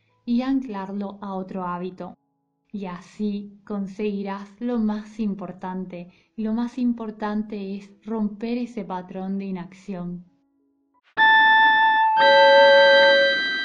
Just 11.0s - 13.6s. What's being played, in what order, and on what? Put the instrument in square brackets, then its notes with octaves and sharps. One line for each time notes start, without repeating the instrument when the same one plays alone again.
[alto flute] A5 [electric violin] A6
[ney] C#5 [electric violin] G6 B6